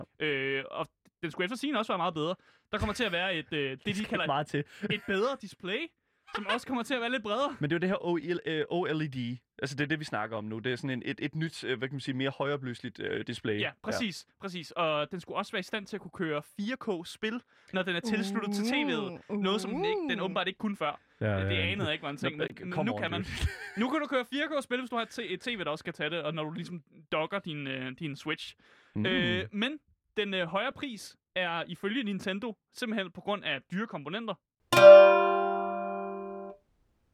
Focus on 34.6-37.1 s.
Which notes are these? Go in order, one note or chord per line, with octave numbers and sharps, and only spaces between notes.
G3 F4